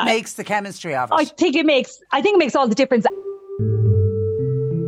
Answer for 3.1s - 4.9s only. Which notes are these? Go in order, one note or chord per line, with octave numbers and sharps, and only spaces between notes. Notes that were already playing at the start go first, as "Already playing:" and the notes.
Already playing: G4
A2 A4
G4
G2 A4
C3
E3